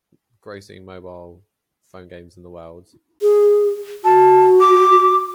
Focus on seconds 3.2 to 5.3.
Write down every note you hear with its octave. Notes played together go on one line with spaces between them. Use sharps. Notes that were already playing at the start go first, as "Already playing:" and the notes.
G#4
F#4 A5
D6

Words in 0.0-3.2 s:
grossing mobile phone games in the world,